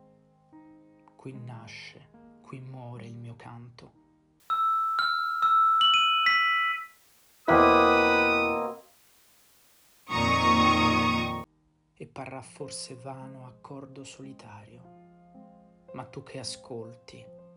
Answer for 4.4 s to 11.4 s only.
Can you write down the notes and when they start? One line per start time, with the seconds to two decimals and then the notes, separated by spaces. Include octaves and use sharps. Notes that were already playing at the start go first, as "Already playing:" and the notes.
4.50 E6
4.99 F6
5.42 E6
5.81 F#7
5.94 D#7
6.26 B6
7.48 E2 B2 A#3 C4 E4 B4 D#6
10.10 F2 A#2 D#3 A#5 C#6 D#6